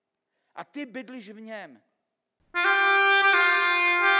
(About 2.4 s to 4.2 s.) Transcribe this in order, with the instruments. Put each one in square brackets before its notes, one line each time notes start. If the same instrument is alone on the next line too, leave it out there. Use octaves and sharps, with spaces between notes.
[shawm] F4
G4
G4
F4
G4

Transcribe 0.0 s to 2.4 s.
a ty bydlíš v něm,